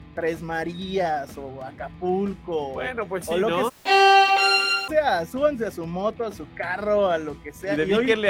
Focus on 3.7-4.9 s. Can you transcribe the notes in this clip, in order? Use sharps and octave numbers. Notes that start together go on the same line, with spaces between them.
G4
F6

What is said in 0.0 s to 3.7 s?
Tres Marías o Acapulco Bueno, pues sí, o lo ¿no?